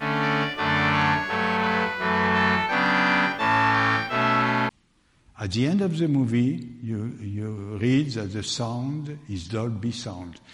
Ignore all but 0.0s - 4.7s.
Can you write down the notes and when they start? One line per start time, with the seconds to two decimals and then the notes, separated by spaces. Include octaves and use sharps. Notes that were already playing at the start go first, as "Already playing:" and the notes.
Already playing: D3 A3 C#4
0.22 D5
0.57 F#2 D3 A3 D4 D5
0.92 C#5
1.27 G2 F#3 A3
1.62 B4
1.99 F#2 E3 A3
2.34 A4
2.68 C#3 F#3 B3 D4 G5
3.39 A2 E3 A3 C#4 A5
3.74 G5
4.09 B2 A3 C#4 E5